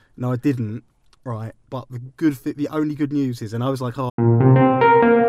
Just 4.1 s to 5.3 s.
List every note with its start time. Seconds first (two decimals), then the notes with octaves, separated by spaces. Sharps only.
4.18 A#2
4.40 C3
4.56 C4
4.81 A#4
5.02 A#3